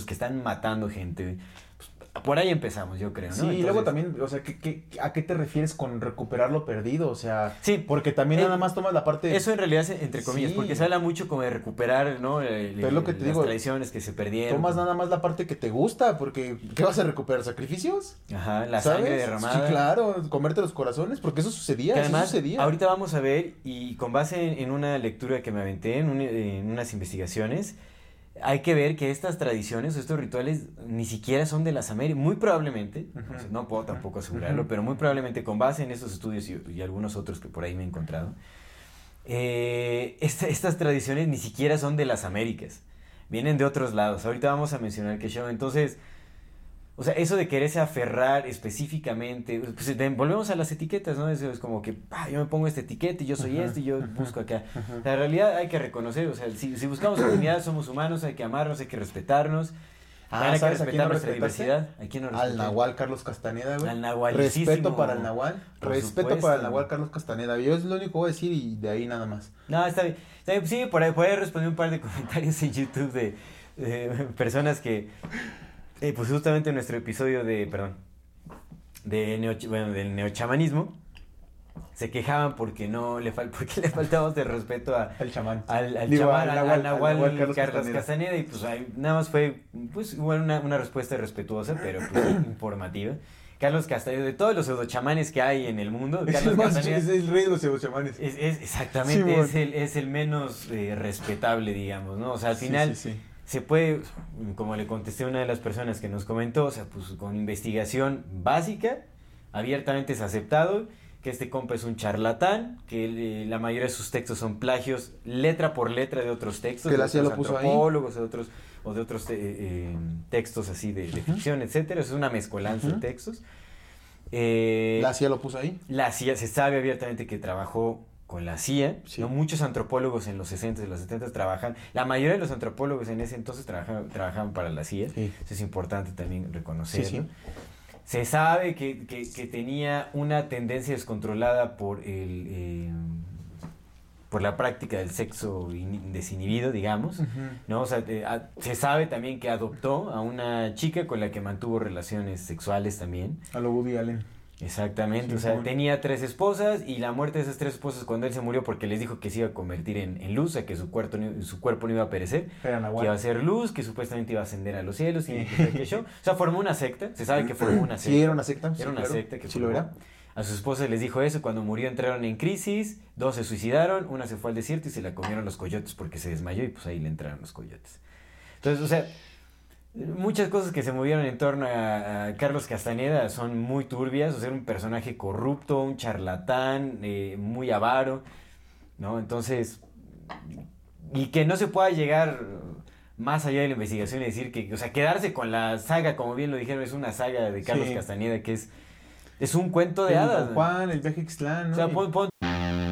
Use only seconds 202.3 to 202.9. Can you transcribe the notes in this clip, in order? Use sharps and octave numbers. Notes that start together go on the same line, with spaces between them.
F2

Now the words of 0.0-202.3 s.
que están matando gente. Pues, por ahí empezamos, yo creo, ¿no? Sí, y luego también, o sea, ¿qué, qué, a qué te refieres con recuperar lo perdido? O sea, Sí, porque también eh, nada más tomas la parte... Eso en realidad es entre comillas, Sí. porque se habla mucho como de recuperar, ¿no? El- Pero lo que te las digo, tradiciones que se perdieron. Tomas nada más la parte que te gusta, porque ¿qué vas a recuperar? ¿Sacrificios? Ajá, la ¿Sabes? sangre derramada. Sí, claro, comerte los corazones, porque eso sucedía, Que eso además, sucedía. ahorita vamos a ver, y con base en, en una lectura que me aventé, en, un- en unas investigaciones, hay que ver que estas tradiciones o estos rituales ni siquiera son de las Américas, muy probablemente, Ujú. o sea, no puedo tampoco asegurarlo, pero muy probablemente con base en estos estudios y, y algunos otros que por ahí me he encontrado, eh, esta- estas tradiciones ni siquiera son de las Américas, vienen de otros lados. Ahorita vamos a mencionar que show, entonces... O sea, eso de quererse aferrar específicamente, pues volvemos a las etiquetas, ¿no? Es, es como que, ah, yo me pongo esta etiqueta y yo soy esto y yo busco acá. en realidad hay que reconocer, o sea, si, si buscamos unidad, somos humanos, hay que amarnos, hay que respetarnos. Ah, hay que ¿sabes a quién respetar no nuestra respetaste? diversidad. ¿A quién no Al? Nahual Carlos Castaneda, güey. Al nahualicísimo. Respeto para el Nahual. Por Respeto supuesto. para el Nahual Carlos Castaneda. Yo es lo único que voy a decir y de ahí nada más. No, está bien. Está bien. Sí, por ahí, por ahí respondí un par de comentarios en YouTube de, de personas que, eh, pues justamente en nuestro episodio de, perdón, de neo, bueno, del neochamanismo, se quejaban porque no le, fal, porque le faltábamos de respeto a, El chamán. al, al Digo, chamán, al al, Nahual- al Nahual al Carlos, Carlos Castaneda. Castaneda. y pues ahí nada más fue, pues igual una, una respuesta respetuosa, pero pues informativa. Carlos Castaneda, de todos los pseudochamanes que hay en el mundo, Es el, Carlos más, Castaneda es el rey de los chamanes. es, es- exactamente, Sí, es, el, es el menos eh, respetable, digamos, ¿no? O sea, al Sí, final sí, sí. Se puede, como le contesté a una de las personas que nos comentó, o sea, pues con investigación básica, abiertamente es aceptado que este compa es un charlatán, que eh, la mayoría de sus textos son plagios letra por letra de otros textos, Que de la CIA otros lo puso ahí. antropólogos, de otros, o de otros eh, eh, textos así de, de ficción, etcétera. Es una mezcolanza de textos. La CIA lo puso ahí. la CIA se sabe abiertamente que trabajó con la CIA. Sí. ¿no? Muchos antropólogos en los 60 y los 70 trabajan, la mayoría de los antropólogos en ese entonces trabajaban, trabajaban para la CIA. Sí. Eso es importante también reconocerlo. Sí. Se sabe que, que- que tenía una tendencia descontrolada por el... eh, por la práctica del sexo in- desinhibido, digamos, ¿no? O sea, a- se sabe también que adoptó a una chica con la que mantuvo relaciones sexuales también. A lo Woody Allen. Exactamente, Sí, o sea, bueno. tenía tres esposas y la muerte de esas tres esposas cuando él se murió porque les dijo que se iba a convertir en, en luz, o sea, que su cuerpo, no- su cuerpo no iba a perecer, que iba a ser luz, que supuestamente iba a ascender a los cielos y que show. O sea, formó una secta, se sabe que formó una secta. Sí, era una secta. sí, Era una claro. secta que Sí lo era. A sus esposas les dijo eso, cuando murió entraron en crisis, dos se suicidaron, una se fue al desierto y se la comieron los coyotes porque se desmayó y pues ahí le entraron los coyotes. Entonces, o sea, muchas cosas que se movieron en torno a, a Carlos Castañeda son muy turbias, o sea, un personaje corrupto, un charlatán, eh, muy avaro, ¿no? Entonces, y que no se pueda llegar más allá de la investigación y decir que, o sea, quedarse con la saga, como bien lo dijeron, es una saga de Carlos Sí. Castañeda que es, es un cuento de El hadas. Juan, el viaje ¿no? O sea, pon, pon